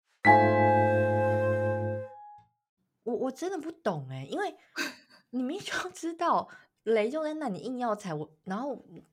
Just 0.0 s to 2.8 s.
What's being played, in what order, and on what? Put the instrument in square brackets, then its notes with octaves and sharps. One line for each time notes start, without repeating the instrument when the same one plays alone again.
[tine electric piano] G#2 A3 F4 [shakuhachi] C5 [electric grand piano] G#5 B6